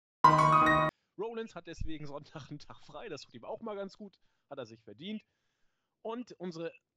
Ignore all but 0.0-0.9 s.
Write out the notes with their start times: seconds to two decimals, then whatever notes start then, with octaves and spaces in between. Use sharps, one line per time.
0.24 D#3 B5
0.38 D#3 C#6
0.52 D#6
0.61 D#3 A#6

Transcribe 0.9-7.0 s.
Rollins hat deswegen Sonntag einen Tag frei, das tut ihm auch mal ganz gut, hat er sich verdient. Und unsere